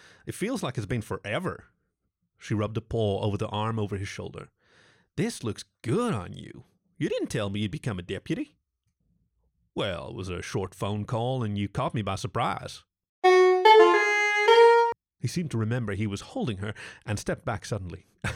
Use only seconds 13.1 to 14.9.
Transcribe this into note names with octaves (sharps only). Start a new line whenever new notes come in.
F#4
A4
F4
G#4
A#4